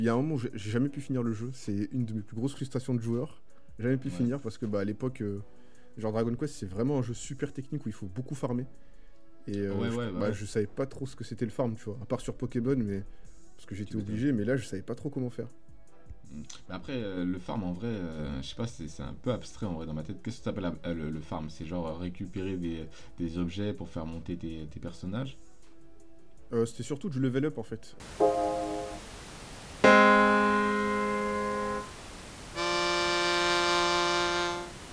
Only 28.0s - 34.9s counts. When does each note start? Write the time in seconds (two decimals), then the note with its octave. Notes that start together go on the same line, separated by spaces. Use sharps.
28.20 D#4 G#4 C5 F5
29.84 G#3 C4
32.56 F3 D5